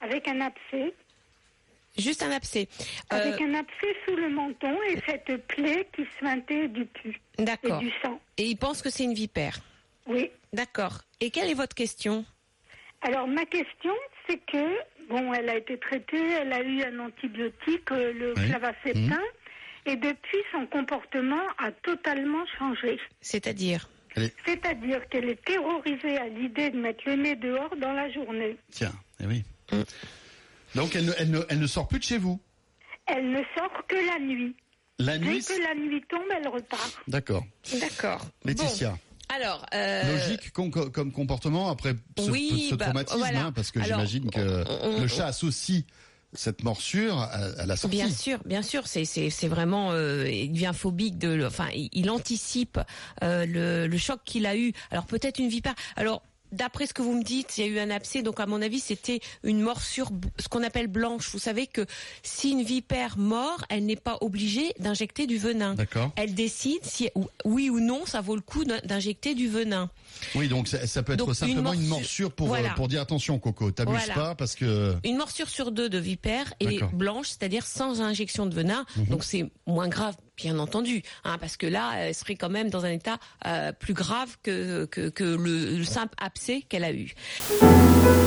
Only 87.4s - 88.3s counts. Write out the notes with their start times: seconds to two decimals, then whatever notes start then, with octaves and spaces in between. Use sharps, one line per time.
87.49 G#4
87.61 F1 F2 E3 B3 A4
88.03 B4